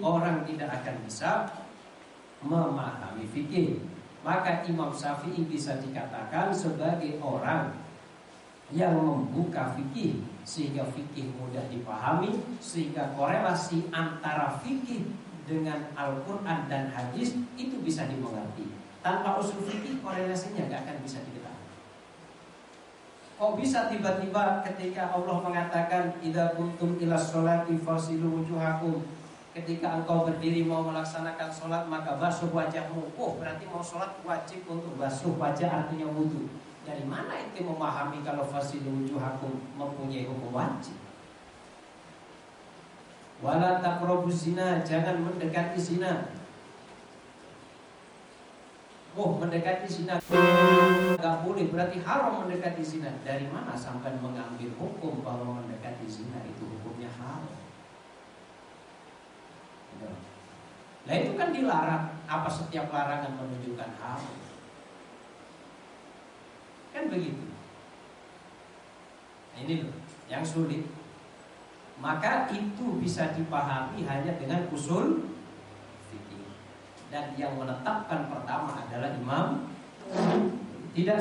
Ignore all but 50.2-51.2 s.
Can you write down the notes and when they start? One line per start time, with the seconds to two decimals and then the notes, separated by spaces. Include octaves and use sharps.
50.32 F3 F#3 C5